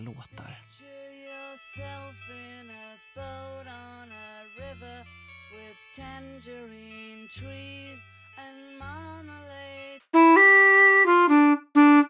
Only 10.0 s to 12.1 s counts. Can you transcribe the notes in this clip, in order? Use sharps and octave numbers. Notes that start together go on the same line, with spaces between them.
E4
G4
F4
D4
D4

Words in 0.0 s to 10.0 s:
låtar? Tangerine trees and marmalade